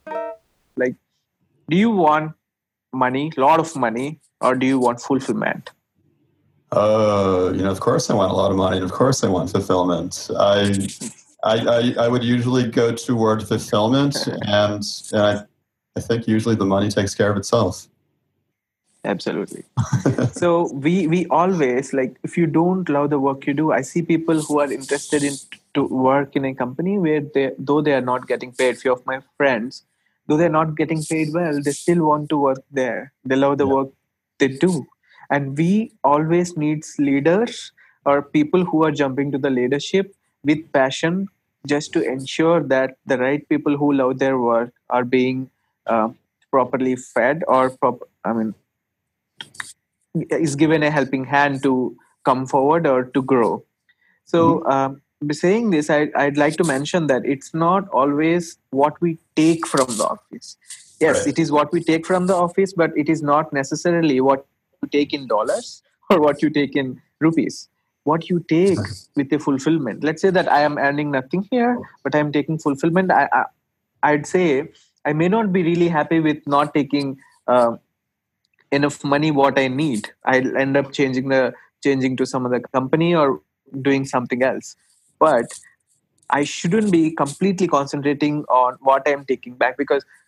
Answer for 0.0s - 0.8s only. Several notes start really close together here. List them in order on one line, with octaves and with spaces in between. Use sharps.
D#4 A#4 E5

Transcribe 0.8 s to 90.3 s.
Like, do you want money, lot of money, or do you want fulfillment? Uh, you know, of course I want a lot of money, and of course I want fulfillment. I, I, I, I would usually go toward fulfillment, and, and I I think usually the money takes care of itself. Absolutely. so we we always like if you don't love the work you do, I see people who are interested in to work in a company where they though they are not getting paid. Few of my friends, though they're not getting paid well, they still want to work there. They love the yeah. work they do. And we always needs leaders or people who are jumping to the leadership with passion just to ensure that the right people who love their work are being uh, properly fed or prop- i mean is given a helping hand to come forward or to grow. So mm-hmm. um, saying this I, i'd like to mention that it's not always what we take from the office. Yes right. it is what we take from the office but it is not necessarily what you take in dollars or what you take in rupees. What you take with a fulfillment. Let's say that i am earning nothing here but i'm taking fulfillment. I, I i'd say I may not be really happy with not taking uh, enough money what i need i'll end up changing the changing to some other company or doing something else. But i shouldn't be completely concentrating on what i'm taking back because